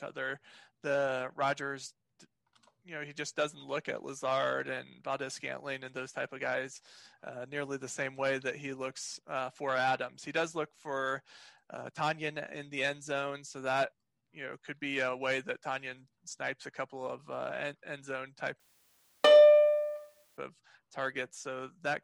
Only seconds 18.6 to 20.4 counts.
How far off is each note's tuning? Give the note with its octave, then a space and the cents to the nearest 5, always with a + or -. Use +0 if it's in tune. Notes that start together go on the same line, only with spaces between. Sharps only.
D5 +25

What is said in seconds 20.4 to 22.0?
of targets. So that